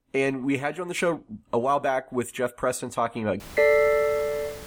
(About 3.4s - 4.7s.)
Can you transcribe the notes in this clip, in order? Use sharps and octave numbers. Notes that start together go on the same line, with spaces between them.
A4 D5 B6 C7